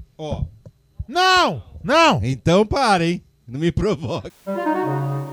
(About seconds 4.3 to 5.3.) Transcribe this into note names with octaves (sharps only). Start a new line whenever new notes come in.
G3
F4
D#4
F#4
C#3